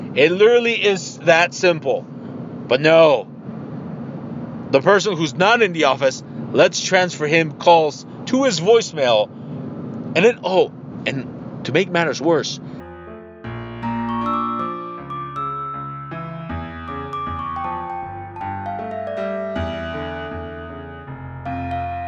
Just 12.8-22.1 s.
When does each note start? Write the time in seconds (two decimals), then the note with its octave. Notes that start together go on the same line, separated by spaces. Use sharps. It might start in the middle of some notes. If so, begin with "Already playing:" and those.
Already playing: E2 F3
13.07 A3
13.44 A#1
13.82 A#2 A#5
14.09 C#6
14.21 D4 E6
14.33 D6
14.59 F3 D6
14.98 C#2
15.10 D6
15.36 C#3 E6
15.74 C#2
16.11 E3
16.49 E2
16.88 C#3 D6
17.13 D6
17.26 E2
17.39 C#6
17.56 G5
17.64 F3 A5
17.90 G5
18.02 G1
18.36 A5
18.41 G2 G5
18.66 F5
18.79 A3
18.91 E5
19.07 D5
19.17 G3 E5
19.56 E2
19.93 D3
20.31 E2
20.70 C#3
21.07 F1
21.46 F2 F5
21.71 F5